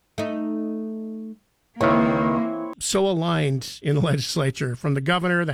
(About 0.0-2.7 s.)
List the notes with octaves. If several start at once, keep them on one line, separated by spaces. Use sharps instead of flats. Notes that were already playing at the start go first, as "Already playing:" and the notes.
A3 D#4
C#2 D#3 E3 A#3 C4 E4 C#5